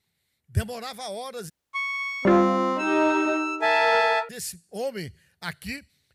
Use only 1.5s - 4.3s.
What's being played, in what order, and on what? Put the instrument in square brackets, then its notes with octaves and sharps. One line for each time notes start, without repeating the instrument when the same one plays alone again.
[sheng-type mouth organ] C#6
[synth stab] G3 F4 [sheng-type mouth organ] C4
[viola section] D#4 G4 [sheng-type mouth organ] E6
[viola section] A#4 [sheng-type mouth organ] E5 G#5 A5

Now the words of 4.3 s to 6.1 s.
E esse homem aqui,